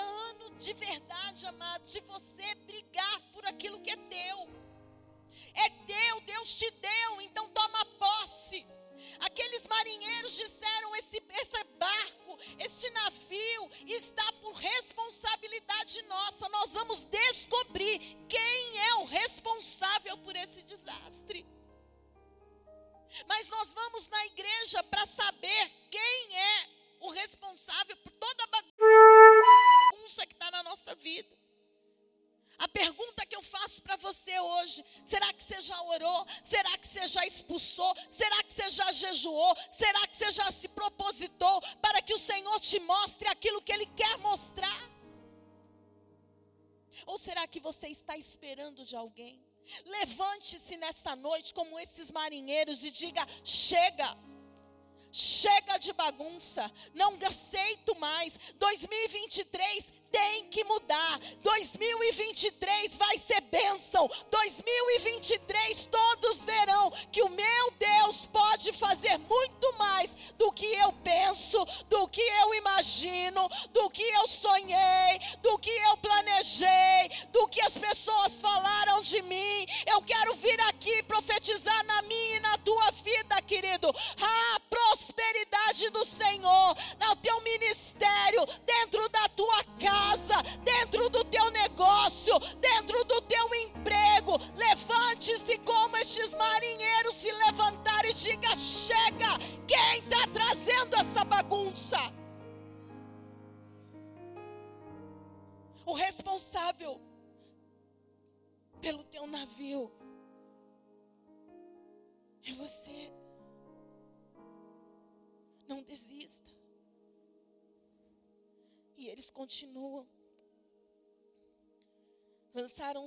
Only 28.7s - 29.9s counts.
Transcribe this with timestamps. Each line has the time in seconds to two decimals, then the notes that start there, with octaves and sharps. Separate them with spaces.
28.79 A4
29.42 B5